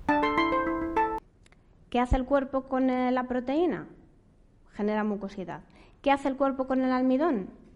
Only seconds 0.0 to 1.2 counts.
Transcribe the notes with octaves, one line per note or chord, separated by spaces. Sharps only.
D4 A5
A4 C6
E4 C6
C5
E4
E4
A4 A5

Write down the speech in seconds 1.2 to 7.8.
¿Qué hace el cuerpo con la proteína? Genera mucosidad. ¿Qué hace el cuerpo con el almidón?